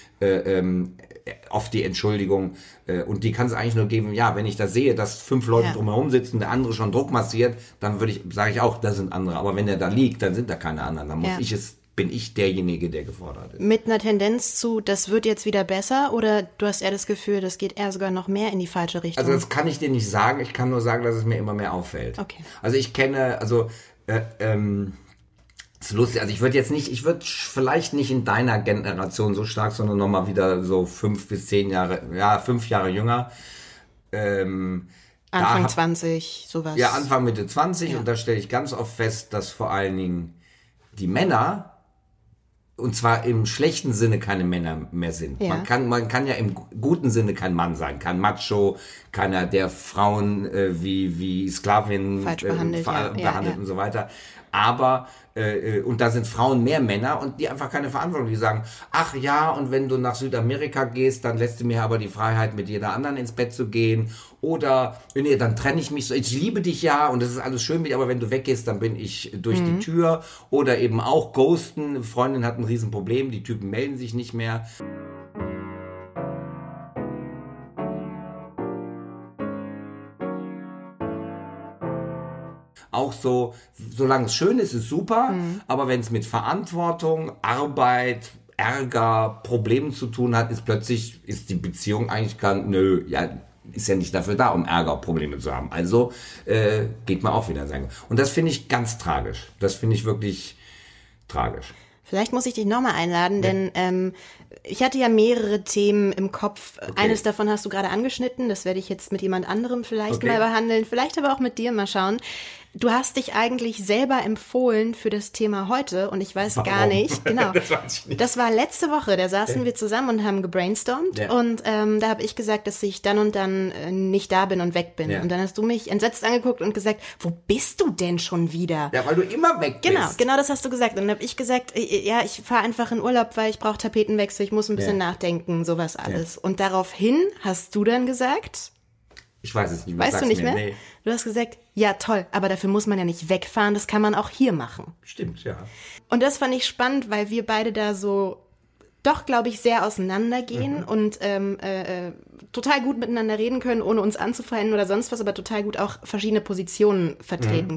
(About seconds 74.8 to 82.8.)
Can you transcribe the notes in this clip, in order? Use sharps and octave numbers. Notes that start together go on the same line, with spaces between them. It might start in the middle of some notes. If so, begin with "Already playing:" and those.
Already playing: F#2 D#3 G#3 C#4
F#2 D#3 G#3
E2 C#3 F#3 B3 E4
C#2 C3 D#3 G#3 B3
D#2 D3 F#3 A3
A#2 F#3 A#3 D4 G4
G#2 D#3 G#3 C#4
D#3 F#3 A#3 C#4
G2 E3 A3 C#4
E2 C3 E3 A3 C4